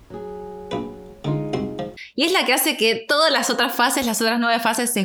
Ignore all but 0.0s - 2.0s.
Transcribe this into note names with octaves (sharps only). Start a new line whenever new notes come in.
F#3 G#4
A#1 B4
D3 G#3 D#4 F4
C2 F#4 C6
F3